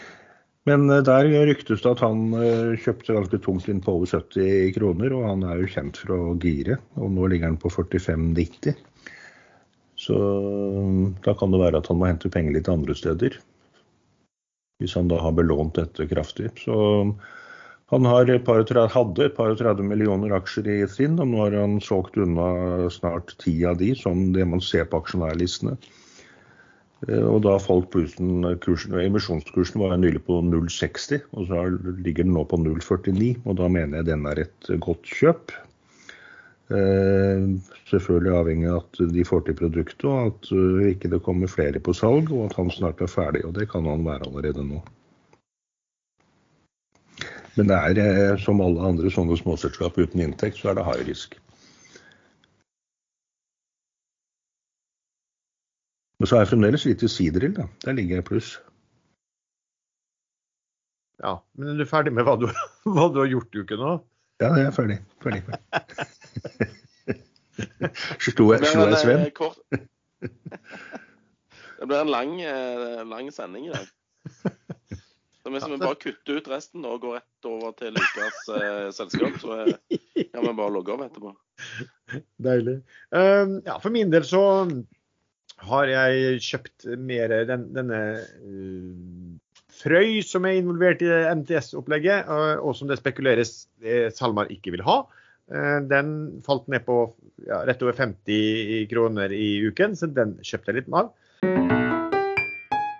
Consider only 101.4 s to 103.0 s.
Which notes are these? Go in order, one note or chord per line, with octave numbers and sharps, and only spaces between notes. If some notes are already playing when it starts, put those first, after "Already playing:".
F#3
F2
B1
E4
G4
D7
G#5